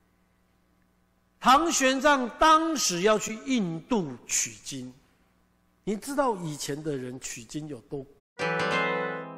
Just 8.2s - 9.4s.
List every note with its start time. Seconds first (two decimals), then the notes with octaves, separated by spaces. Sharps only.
8.39 E3 F#3 G4 A4 B4
8.59 G3 C4
8.71 G#3 C4 C5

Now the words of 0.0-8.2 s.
唐玄奘当时要去印度取经，你知道以前的人取经有多